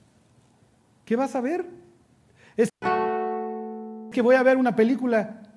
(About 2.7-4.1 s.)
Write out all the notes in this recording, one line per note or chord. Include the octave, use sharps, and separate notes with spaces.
A3 F#4 A4 B4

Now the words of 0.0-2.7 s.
¿Qué vas a ver? Es